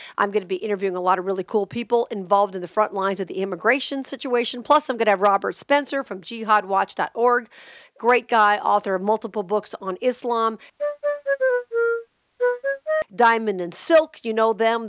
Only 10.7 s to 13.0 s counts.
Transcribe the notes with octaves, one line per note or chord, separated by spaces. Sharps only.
D5
D5
C#5
C5
B4
A#4
B4
C#5
D#5